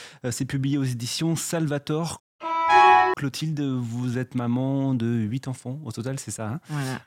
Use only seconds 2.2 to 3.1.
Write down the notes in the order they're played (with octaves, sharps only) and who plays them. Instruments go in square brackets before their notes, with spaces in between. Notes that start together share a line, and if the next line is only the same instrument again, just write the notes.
[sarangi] E4
[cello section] F#4 [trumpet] G#5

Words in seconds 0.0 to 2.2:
Euh, C'est publié aux éditions Salvator.